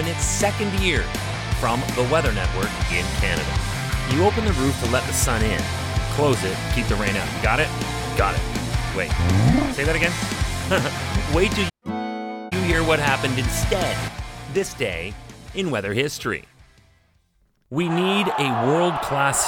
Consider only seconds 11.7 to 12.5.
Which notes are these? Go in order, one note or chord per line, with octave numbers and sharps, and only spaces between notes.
A3 B3 E4 C#5 F#5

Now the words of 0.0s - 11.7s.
in its second year from the Weather Network in Canada. You open the roof to let the sun in, close it, keep the rain out. Got it? Got it. Wait, say that again? Wait till